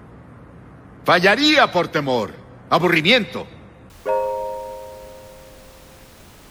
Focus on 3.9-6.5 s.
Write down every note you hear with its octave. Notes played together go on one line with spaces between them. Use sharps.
G#4 C5 D#5 A#5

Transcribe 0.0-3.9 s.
Fallaría por temor, aburrimiento,